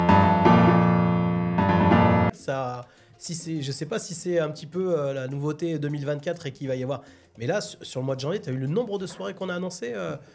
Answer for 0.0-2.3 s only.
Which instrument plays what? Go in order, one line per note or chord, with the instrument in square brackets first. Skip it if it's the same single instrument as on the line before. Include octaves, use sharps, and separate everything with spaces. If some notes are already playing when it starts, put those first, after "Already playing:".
Already playing: [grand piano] F2
G2
G2
F2 A#2
F2 A#2
G2
F2
G2
F2 A#2